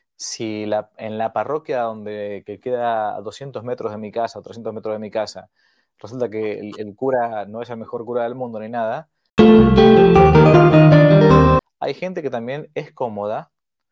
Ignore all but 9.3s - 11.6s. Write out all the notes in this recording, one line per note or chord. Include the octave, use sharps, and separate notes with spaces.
A3 F4
C2
A3 G4
F3
D#2 G4
D#3 A#3 A#4
D#5
D#3 F4 F5
D#3 D#4 D#5
D#3 D4 D5
G3
A#4
D#2 C4 C5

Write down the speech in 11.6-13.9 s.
hay gente que también es cómoda